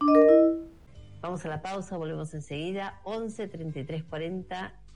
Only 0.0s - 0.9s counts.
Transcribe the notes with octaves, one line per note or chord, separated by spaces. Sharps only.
D4
D#5
A#4
D#5
E4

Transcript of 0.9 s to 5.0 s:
Vamos a la pausa, volvemos enseguida. 11 33 40.